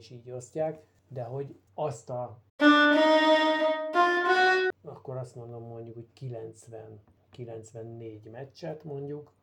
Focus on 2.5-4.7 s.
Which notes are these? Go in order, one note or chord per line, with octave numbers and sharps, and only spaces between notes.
D4
D#4
F4
F#4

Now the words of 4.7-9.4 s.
akkor azt mondom mondjuk, hogy 90 94 meccset mondjuk,